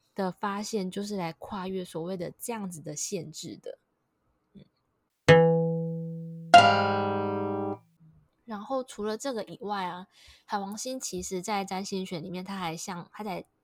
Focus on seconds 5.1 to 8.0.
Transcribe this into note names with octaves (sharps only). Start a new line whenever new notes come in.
E3
G#2 G3 F5 F6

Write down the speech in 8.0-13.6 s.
然后除了这个以外啊，海王星其实在占星学里面，它还像它在，